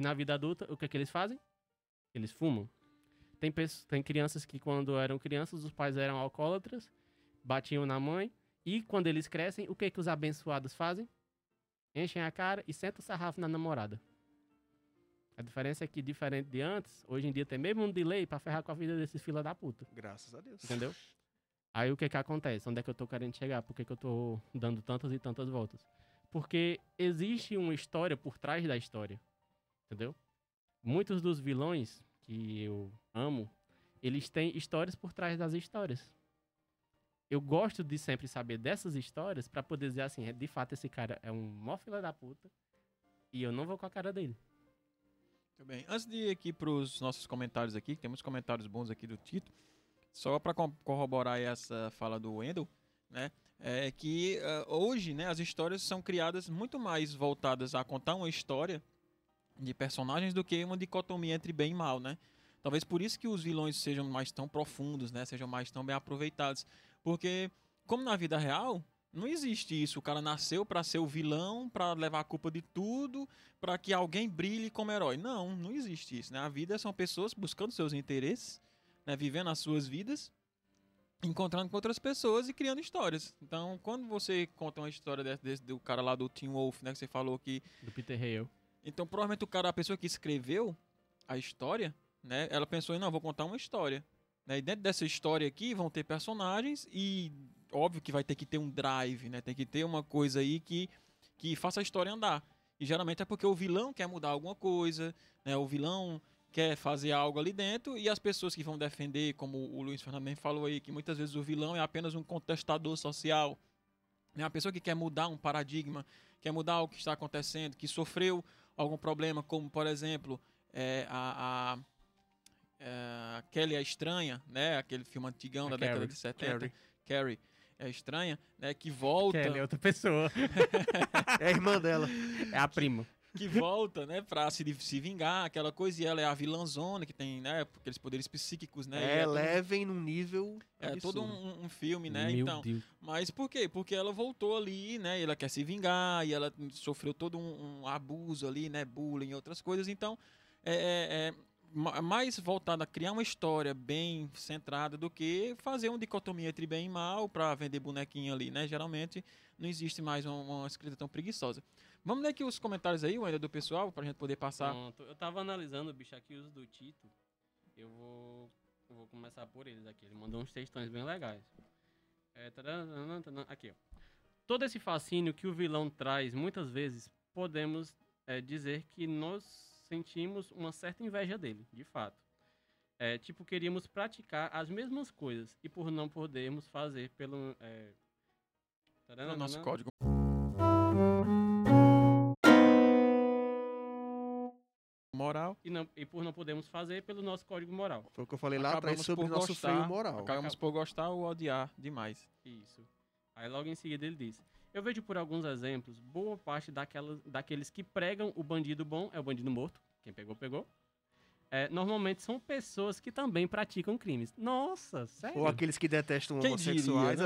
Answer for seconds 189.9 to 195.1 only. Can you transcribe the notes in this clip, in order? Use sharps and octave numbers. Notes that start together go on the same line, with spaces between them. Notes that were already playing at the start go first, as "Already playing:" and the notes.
C#2
G2 E4
G3
G#3
B2 C#4
B3 C4 D#4 F5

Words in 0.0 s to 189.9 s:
na vida adulta, o que, é que eles fazem? Eles fumam. Tem, pessoas, tem crianças que, quando eram crianças, os pais eram alcoólatras, batiam na mãe, e quando eles crescem, o que, que os abençoados fazem? Enchem a cara e sentam o sarrafo na namorada. A diferença é que, diferente de antes, hoje em dia tem mesmo um delay pra ferrar com a vida desses fila da puta. Graças a Deus. Entendeu? Aí o que que acontece? Onde é que eu tô querendo chegar? Por que, que eu tô dando tantas e tantas voltas? Porque existe uma história por trás da história. Entendeu? Muitos dos vilões que eu amo, eles têm histórias por trás das histórias. Eu gosto de sempre saber dessas histórias pra poder dizer assim, é, de fato esse cara é um mó fila da puta e eu não vou com a cara dele. Muito bem. Antes de ir aqui para os nossos comentários aqui, que tem muitos comentários bons aqui do Tito, só para corroborar essa fala do Wendel, né? É que uh, hoje, né, as histórias são criadas muito mais voltadas a contar uma história de personagens do que uma dicotomia entre bem e mal, né? Talvez por isso que os vilões sejam mais tão profundos, né? Sejam mais tão bem aproveitados, porque como na vida real, não existe isso. O cara nasceu para ser o vilão, para levar a culpa de tudo, para que alguém brilhe como herói. Não, não existe isso. Né? A vida são pessoas buscando seus interesses, né? vivendo as suas vidas, encontrando com outras pessoas e criando histórias. Então, quando você conta uma história desse, desse do cara lá do Tim Wolf, né, que você falou que Do Peter Hale. Então, provavelmente o cara, a pessoa que escreveu a história, né? Ela pensou não, vou contar uma história. Né? E dentro dessa história aqui vão ter personagens e óbvio que vai ter que ter um drive, né? Tem que ter uma coisa aí que, que faça a história andar. E geralmente é porque o vilão quer mudar alguma coisa, né? O vilão quer fazer algo ali dentro e as pessoas que vão defender, como o Luiz Fernando falou aí, que muitas vezes o vilão é apenas um contestador social, né? Uma pessoa que quer mudar um paradigma, quer mudar o que está acontecendo, que sofreu algum problema, como por exemplo é, a, a, é, Kelly a Estranha, né? Aquele filme antigão A da década Carrie. de 70. Carrie. Carrie é estranha, né? Que volta, Kelly é outra pessoa. É a irmã dela. é a prima. Que volta, né? Pra se, se vingar, aquela coisa. E ela é a vilãzona que tem, né? Aqueles poderes psíquicos, né? É, todo- levem num nível. É todo absurdo. um, um filme, né? Meu então, Deus. mas por quê? Porque ela voltou ali, né? E ela quer se vingar e ela sofreu todo um, um abuso ali, né? Bullying e outras coisas. Então, é, é- é ma- mais voltada a criar uma história bem centrada do que fazer uma dicotomia entre bem e mal pra vender bonequinho ali, né? Geralmente não existe mais uma, uma escrita tão preguiçosa. Vamos ler aqui os comentários aí, ainda do pessoal, pra gente poder passar. Pronto. Eu tava analisando, bicho, aqui os do Tito. Eu vou, eu vou começar por eles aqui. Ele mandou uns textões bem legais. É, aqui, ó. Todo esse fascínio que o vilão traz, muitas vezes, podemos é, dizer que nós sentimos uma certa inveja dele, de fato. É, tipo, queríamos praticar as mesmas coisas e por não podermos fazer pelo... É, No taranana, nosso código